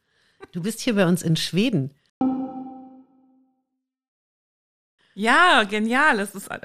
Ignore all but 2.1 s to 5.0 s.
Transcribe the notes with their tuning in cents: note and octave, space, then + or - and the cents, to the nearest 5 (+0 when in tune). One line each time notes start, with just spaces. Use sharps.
C4 -5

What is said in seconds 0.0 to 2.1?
Du bist hier bei uns in Schweden.